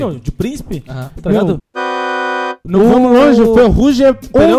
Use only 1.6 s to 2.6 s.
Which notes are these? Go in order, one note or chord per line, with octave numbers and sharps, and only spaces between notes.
C4 F#4 B4 D5 D#6 G6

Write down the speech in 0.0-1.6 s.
meu, de príncipe. Aham. Tá ligado?